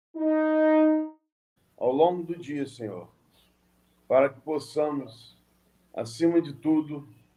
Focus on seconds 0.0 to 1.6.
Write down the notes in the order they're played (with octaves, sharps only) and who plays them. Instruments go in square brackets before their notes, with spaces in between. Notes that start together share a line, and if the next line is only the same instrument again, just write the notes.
[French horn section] D#4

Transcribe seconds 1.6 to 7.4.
ao longo do dia, Senhor, para que possamos, acima de tudo,